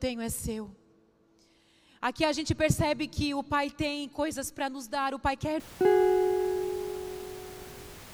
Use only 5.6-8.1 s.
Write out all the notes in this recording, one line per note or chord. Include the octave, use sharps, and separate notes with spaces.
F#4 G#4